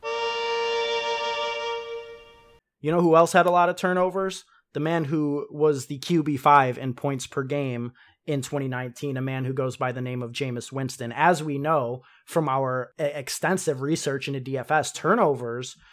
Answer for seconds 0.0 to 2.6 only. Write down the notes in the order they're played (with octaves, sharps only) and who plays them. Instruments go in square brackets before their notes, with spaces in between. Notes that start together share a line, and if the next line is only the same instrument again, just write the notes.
[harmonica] A#4 D5